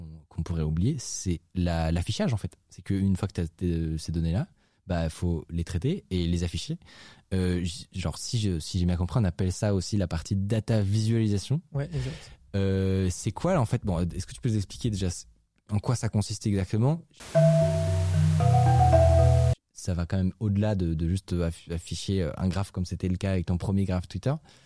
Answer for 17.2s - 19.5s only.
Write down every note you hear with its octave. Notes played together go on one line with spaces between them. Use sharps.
D#3 E5
F#2
F#2
D#3
B2 F5
F#5
E2 G5
F#5
E2 E5
B2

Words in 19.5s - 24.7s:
Ça va quand même au-delà de, de, juste afficher euh, un graphe comme c'était le cas avec ton premier graphe Twitter.